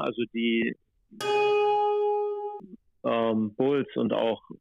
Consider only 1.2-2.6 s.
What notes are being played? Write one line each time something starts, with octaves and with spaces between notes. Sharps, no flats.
G#4